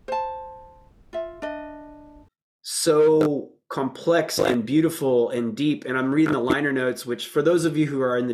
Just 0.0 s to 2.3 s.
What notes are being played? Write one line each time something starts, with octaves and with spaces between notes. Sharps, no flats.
C5 A5
F4 E5
D4 D#5